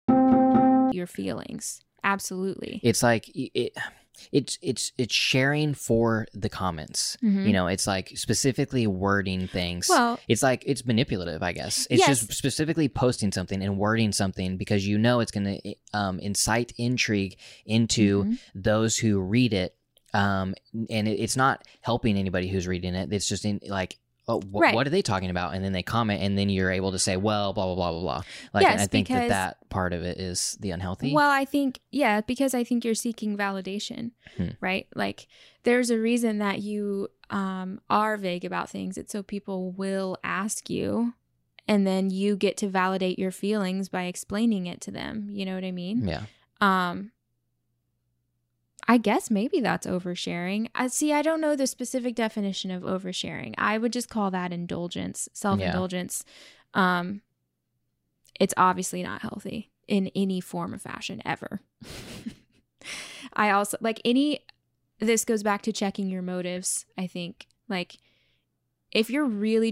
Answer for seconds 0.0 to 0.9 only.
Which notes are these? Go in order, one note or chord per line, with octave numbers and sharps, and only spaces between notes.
C4
C4
C4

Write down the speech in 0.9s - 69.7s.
your feelings. Absolutely. It's like it, it's it's it's sharing for the comments. Mhm. You know, it's like specifically wording things. Well- it's like it's manipulative, I guess. It's Yes. just specifically posting something and wording something because you know it's going to um, incite intrigue into Mhm. those who read it. Um, and it, it's not helping anybody who's reading it. It's just in like, oh, wh- Right. what are they talking about? And then they comment, and then you're able to say, well, blah blah blah blah blah. Like, Yes, I think that that part of it is the unhealthy. Well, I think, yeah, because I think you're seeking validation, Hmm. right? Like, there's a reason that you um, are vague about things. It's so people will ask you, and then you get to validate your feelings by explaining it to them. You know what I mean? yeah. Um, I guess maybe that's oversharing. I see. I don't know the specific definition of oversharing. I would just call that indulgence, self indulgence. Um, it's obviously not healthy in any form or fashion ever. I also like any. This goes back to checking your motives. I think like if you're really